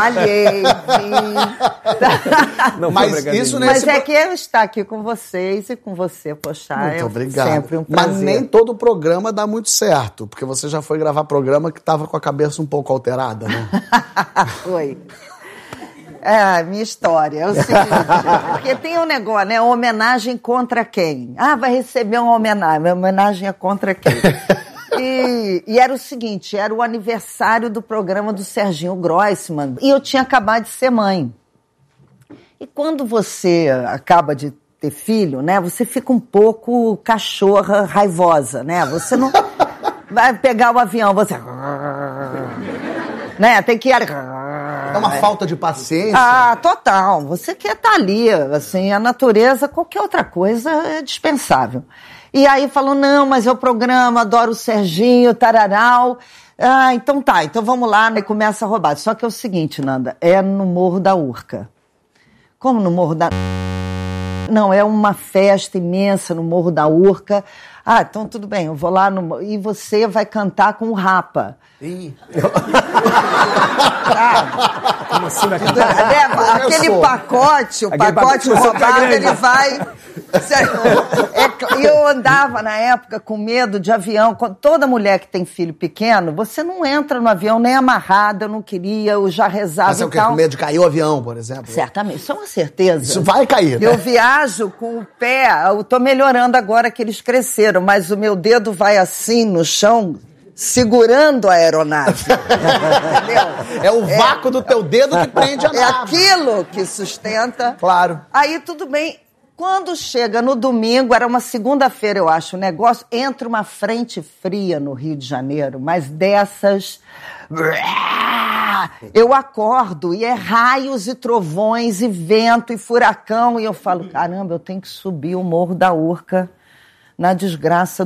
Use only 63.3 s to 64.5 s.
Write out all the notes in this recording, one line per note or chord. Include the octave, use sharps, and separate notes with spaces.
F#2